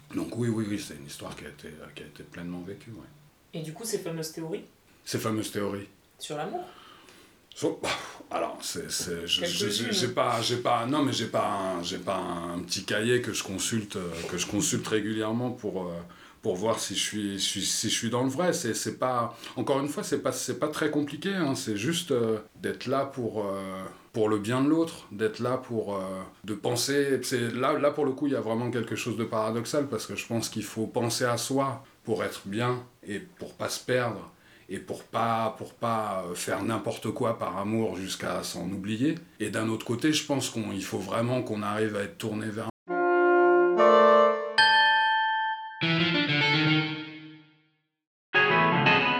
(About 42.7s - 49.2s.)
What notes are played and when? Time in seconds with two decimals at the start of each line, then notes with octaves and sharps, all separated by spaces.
42.89 F3 D4 F4
43.77 A3 A#4 C5 D5
44.58 A5 G6 A6 G7
45.83 E3
46.00 F3
46.14 D4
46.29 D3
46.41 A4
46.54 D#3
46.67 D#3
48.34 F#4 G#4 C#5 G#5
48.50 E3 A3 B3
48.72 C#2 G2 D3 F3
48.86 C4 C#4 G#4 D#5 F#5 A5
49.02 B3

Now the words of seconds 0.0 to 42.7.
Donc oui, oui, oui, c'est une histoire qui a été, qui a été pleinement vécue. ouais. Et du coup, ces fameuses théories? Ces fameuses théories. sur l'amour? Alors, c'est, c'est, je- je- Quelques-unes. j'ai, pas, j'ai pas, non, mais j'ai pas, un, j'ai pas un petit cahier que je consulte, euh, que je consulte régulièrement pour, euh, pour voir si je suis, si, si je suis dans le vrai. C'est, c'est pas, encore une fois, c'est pas, c'est pas très compliqué. hein. c'est juste euh, d'être là pour, euh, pour le bien de l'autre, d'être là pour, euh, de penser. C'est là, là pour le coup, il y a vraiment quelque chose de paradoxal parce que je pense qu'il faut penser à soi pour être bien et pour pas se perdre et pour pas pour pas euh, faire n'importe quoi par amour jusqu'à s'en oublier. Et d'un autre côté je pense qu'il faut vraiment qu'on arrive à être tourné vers